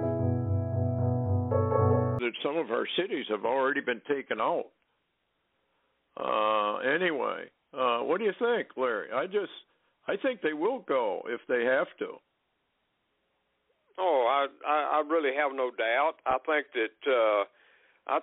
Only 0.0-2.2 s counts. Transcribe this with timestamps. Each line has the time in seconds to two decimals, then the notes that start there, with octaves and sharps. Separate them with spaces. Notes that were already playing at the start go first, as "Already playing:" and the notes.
Already playing: B2 E4 G#4
0.19 B2
0.45 B2
0.72 B2
0.98 B2
1.25 B2
1.51 B2 A4 C#5
1.71 A4 C#5
1.78 B2
1.90 A4 C#5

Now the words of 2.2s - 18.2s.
that some of our cities have already been taken out. Uh, anyway, uh, what do you think, Larry? I just, I think they will go if they have to. Oh, I, I, I really have no doubt. I think that, uh, I